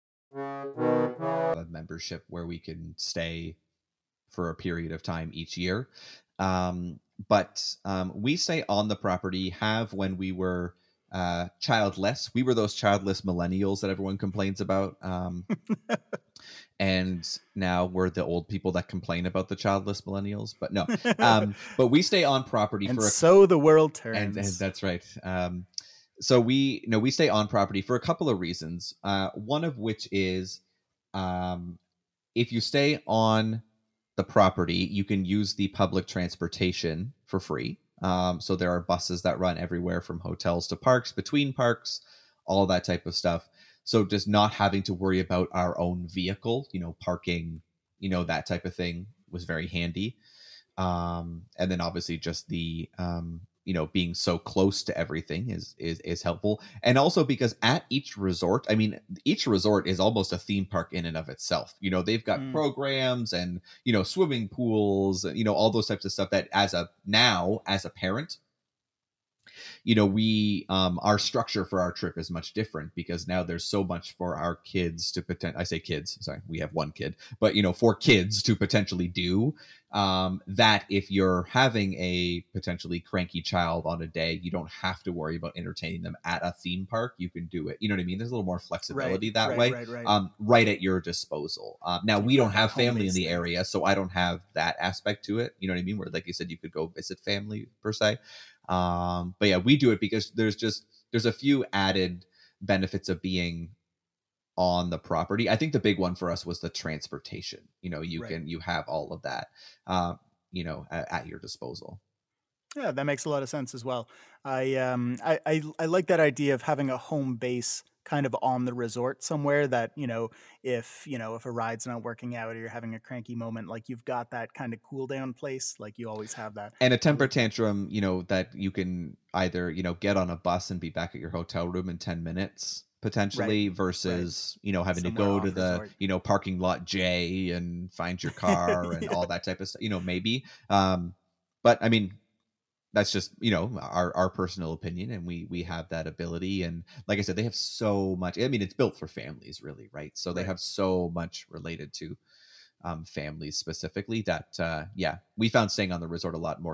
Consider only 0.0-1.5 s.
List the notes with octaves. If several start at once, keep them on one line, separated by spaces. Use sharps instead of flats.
C#3
B2 D#3
C#3 E3